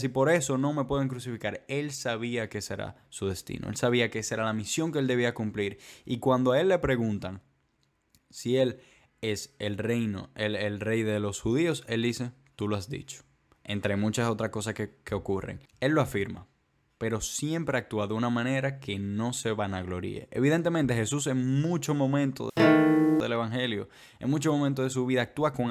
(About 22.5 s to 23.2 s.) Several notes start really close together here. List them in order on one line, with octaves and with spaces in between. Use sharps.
E3 A3 D#3